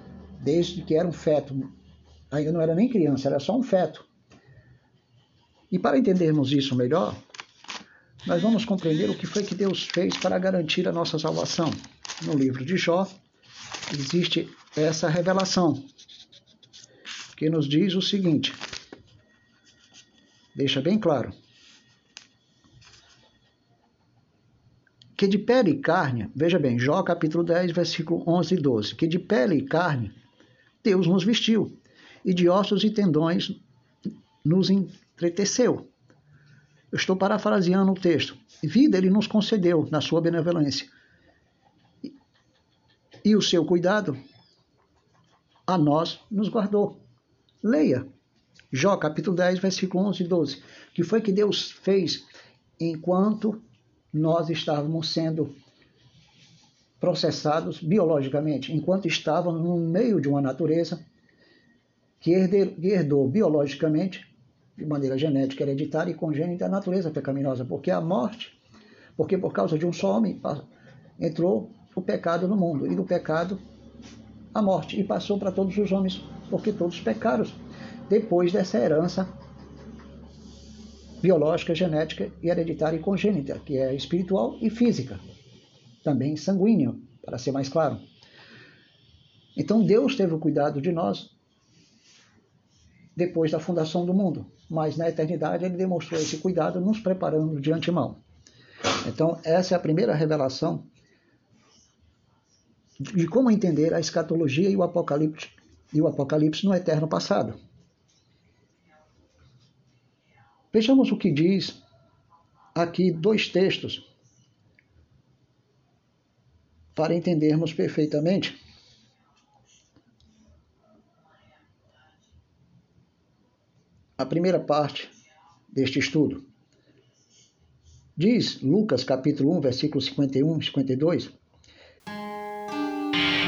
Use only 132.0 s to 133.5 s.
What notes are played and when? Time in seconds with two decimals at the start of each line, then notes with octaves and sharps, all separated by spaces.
132.07 G#3
132.68 D4 G4
133.14 D2 F3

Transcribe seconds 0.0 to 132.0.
desde que era um feto. Ainda não era nem criança, era só um feto. E para entendermos isso melhor, nós vamos compreender o que foi que Deus fez para garantir a nossa salvação. No livro de Jó existe essa revelação que nos diz o seguinte: deixa bem claro. Que de pele e carne, veja bem, Jó capítulo 10, versículo 11 e 12, que de pele e carne Deus nos vestiu, e de ossos e tendões nos entreteceu. Eu estou parafraseando o texto. Vida ele nos concedeu na sua benevolência. E o seu cuidado a nós nos guardou. Leia. Jó capítulo 10, versículo 11 e 12. Que foi que Deus fez enquanto nós estávamos sendo processados biologicamente, enquanto estávamos no meio de uma natureza que herdou biologicamente, de maneira genética, hereditária e congênita, a natureza pecaminosa, porque a morte, porque por causa de um só homem entrou o pecado no mundo, e do pecado a morte, e passou para todos os homens, porque todos pecaram, depois dessa herança biológica, genética e hereditária e congênita, que é espiritual e física, também sanguínea, para ser mais claro. Então Deus teve o cuidado de nós depois da fundação do mundo, mas na eternidade ele demonstrou esse cuidado nos preparando de antemão. Então, essa é a primeira revelação de como entender a escatologia e o apocalipse, e o apocalipse no eterno passado. Vejamos o que diz aqui dois textos para entendermos perfeitamente. A primeira parte deste estudo. Diz Lucas capítulo 1, versículos 51 e 52,